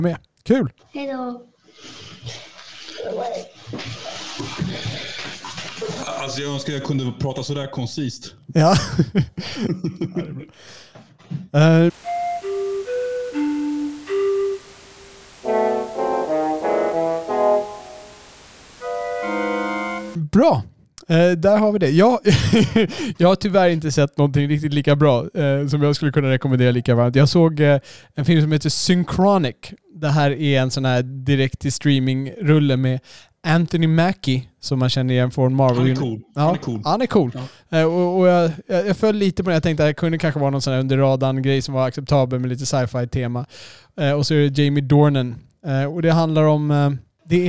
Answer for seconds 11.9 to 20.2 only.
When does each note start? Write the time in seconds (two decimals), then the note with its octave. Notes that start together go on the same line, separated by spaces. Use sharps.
12.04 F5
12.43 G4
12.86 B4
13.34 D4
14.08 G4
15.45 B2 A3
15.96 A1 F2 F#3 C4 A4
16.28 D#3
16.62 A#2 D3 E3 F#3 G#3
16.93 E3
17.29 B2 G#3
18.82 B4 D5 F5 D#6
19.22 G#3 D#4 E4 C5 F5 F#5 C6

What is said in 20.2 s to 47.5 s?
bra. Eh, där har vi det. Jag, jag har tyvärr inte sett någonting riktigt lika bra eh, som jag skulle kunna rekommendera lika varmt. Jag såg eh, en film som heter Synchronic. Det här är en sån här direkt till streaming-rulle med Anthony Mackie som man känner igen från Marvel. Han är cool. Ja, Han är cool. Han är cool. Eh, och, och jag, jag, föll lite på det. Jag tänkte att det kunde kanske vara någon sån här under radarn-grej som var acceptabel med lite sci-fi tema. Eh, och så är det Jamie Dornan. Eh, och det handlar om... Det,